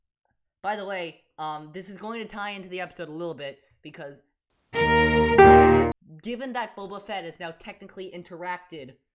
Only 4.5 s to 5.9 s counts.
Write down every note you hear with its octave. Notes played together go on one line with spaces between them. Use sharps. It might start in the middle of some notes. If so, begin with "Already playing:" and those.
D#2 A#4
D#2 A#2 G4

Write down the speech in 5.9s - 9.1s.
given that Boba Fett has now technically interacted